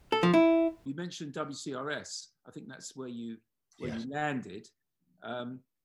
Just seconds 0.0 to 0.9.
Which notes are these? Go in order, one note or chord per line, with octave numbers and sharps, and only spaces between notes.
A4
F3
E4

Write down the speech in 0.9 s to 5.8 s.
You mentioned WCRS. I think that's where you where yes. you landed. Um,